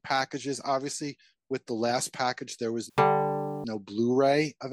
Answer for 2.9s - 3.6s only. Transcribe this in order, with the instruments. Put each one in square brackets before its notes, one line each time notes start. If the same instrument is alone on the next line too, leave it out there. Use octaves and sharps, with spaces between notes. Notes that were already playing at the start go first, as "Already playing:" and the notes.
[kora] D3 G3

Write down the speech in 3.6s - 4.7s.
no Blu ray of